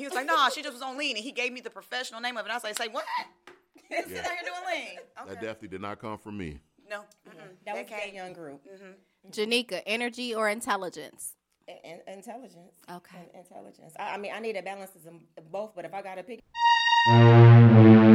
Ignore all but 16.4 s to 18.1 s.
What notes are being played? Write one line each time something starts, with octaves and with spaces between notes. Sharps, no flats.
A#5
A#2
A2